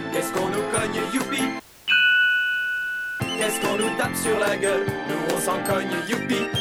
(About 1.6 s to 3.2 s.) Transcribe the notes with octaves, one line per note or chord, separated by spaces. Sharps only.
F#6 G6 D#7 E7 F#7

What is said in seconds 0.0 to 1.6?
Qu'est-ce qu'on nous cogne, youpi,